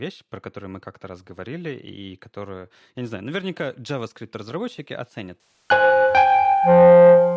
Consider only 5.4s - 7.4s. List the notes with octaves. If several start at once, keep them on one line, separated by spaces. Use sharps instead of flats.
C5 G#5 F#6
G5 G#5
F3